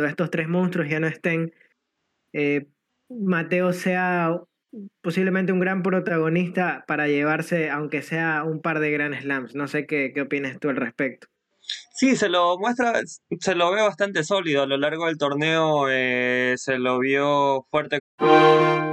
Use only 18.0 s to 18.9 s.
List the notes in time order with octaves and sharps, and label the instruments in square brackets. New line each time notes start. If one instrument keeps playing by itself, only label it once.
[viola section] D#3 F4 G5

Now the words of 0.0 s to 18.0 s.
estos tres monstruos ya no estén, eh, Mateo sea posiblemente un gran protagonista para llevarse, aunque sea un par de Grand Slams. No sé qué, qué opinas tú al respecto. Sí, se lo muestra, se lo ve bastante sólido a lo largo del torneo, eh, se lo vio fuerte